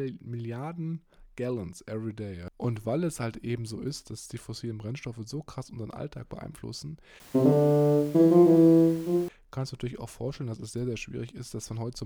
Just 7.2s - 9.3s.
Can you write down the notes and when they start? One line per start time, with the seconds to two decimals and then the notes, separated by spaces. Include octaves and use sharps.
7.35 C3
7.45 D3
8.15 E3
8.31 F3
8.46 E3
9.07 F3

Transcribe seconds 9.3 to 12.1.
kannst du natürlich auch vorstellen, dass es sehr, sehr schwierig ist, das von heute zu